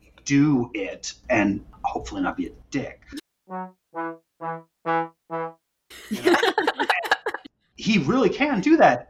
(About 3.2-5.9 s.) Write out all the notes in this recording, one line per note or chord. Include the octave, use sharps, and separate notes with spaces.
F#3
E3
E3
E3
E3